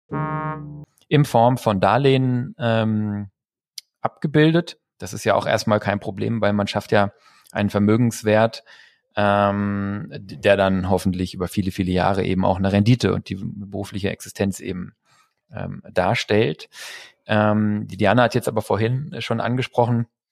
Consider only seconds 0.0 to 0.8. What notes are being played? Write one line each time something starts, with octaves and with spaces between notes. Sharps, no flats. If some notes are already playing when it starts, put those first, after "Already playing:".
D2 D3 D#3 F3 G#3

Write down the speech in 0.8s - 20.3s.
in Form von Darlehen ähm, abgebildet. Das ist ja auch erstmal kein Problem, weil man schafft ja einen Vermögenswert, ähm, der dann hoffentlich über viele, viele Jahre eben auch eine Rendite und die berufliche Existenz eben ähm, darstellt. Ähm, die Diana hat jetzt aber vorhin schon angesprochen,